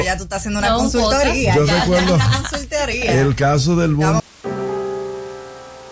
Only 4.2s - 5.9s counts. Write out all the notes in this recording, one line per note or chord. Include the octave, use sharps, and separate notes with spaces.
D2 C3 G3 C4 G4
G4
G#4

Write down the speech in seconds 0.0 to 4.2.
ya tú estás haciendo una No, consultoría. Yo ya, recuerdo consultoría. el caso del boom